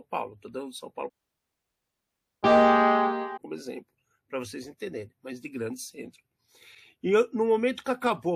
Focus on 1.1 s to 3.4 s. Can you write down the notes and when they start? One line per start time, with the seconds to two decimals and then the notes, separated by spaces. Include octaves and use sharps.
2.44 G#3 A#3 G4 D#5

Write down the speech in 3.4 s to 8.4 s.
como exemplo, para vocês entenderem, mas de grandes centros. E no momento que acabou